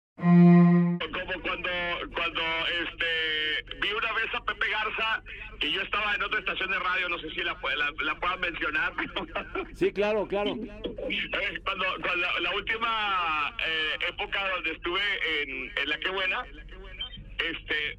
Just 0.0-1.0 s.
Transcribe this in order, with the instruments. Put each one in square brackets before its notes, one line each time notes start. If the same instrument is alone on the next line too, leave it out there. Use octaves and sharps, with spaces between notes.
[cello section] F3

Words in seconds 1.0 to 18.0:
como cuando, cuando este, vi una vez a Pepe Garza y yo estaba en otra estación de radio, no sé si la, la, la puedan mencionar. Sí, claro, claro. Eh, cuando, cuando la, la última eh, época donde estuve en, en La Que Buena, este,